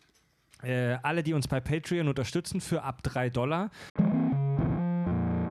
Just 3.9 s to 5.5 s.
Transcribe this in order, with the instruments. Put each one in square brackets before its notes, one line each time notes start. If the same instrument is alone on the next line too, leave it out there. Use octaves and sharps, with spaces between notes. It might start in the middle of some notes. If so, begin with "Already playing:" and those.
[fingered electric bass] D#3 F3 G#3
E3 A#3 C4
C#3
G#1 C#2 B2 E3
F3
F2 A#2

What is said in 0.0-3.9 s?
Äh, alle, die uns bei Patreon unterstützen, für ab 3 Dollar,